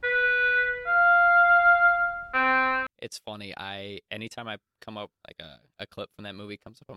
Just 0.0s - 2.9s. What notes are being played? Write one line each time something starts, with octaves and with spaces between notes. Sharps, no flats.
B4
F5
C4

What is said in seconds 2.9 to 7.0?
It's funny. I anytime I come up like a, a clip from that movie comes up on